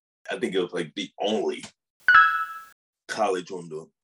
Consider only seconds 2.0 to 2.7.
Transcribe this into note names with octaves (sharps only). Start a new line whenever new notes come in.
F#6
E6 G#6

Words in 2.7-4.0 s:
college on the